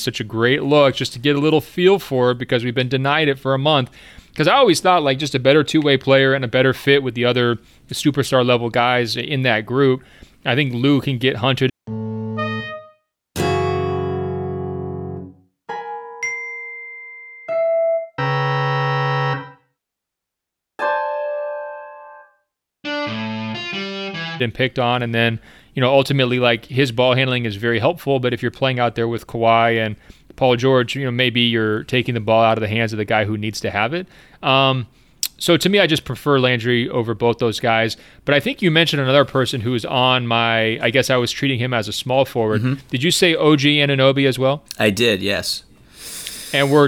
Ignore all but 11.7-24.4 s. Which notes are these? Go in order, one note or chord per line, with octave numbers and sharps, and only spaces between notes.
A2
D#5
F#2 C#3 E3 F#4
A#4 G#5 B5
C7
E5 C7
C#3 B4 G5 A#5 E6
C5 D5 G#5 A5
D4
A2
F4
G3
E3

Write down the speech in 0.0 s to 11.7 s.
such a great look just to get a little feel for it because we've been denied it for a month. Because I always thought like just a better two-way player and a better fit with the other superstar level guys in that group. I think Lou can get hunted